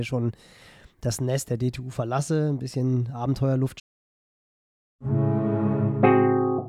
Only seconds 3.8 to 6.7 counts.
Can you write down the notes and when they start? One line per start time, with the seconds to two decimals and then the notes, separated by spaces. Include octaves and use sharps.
5.02 A2 C#3 G#3
6.03 C4 F#4 G#4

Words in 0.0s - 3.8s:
schon das Nest der DTU verlasse, ein bisschen Abenteuerluft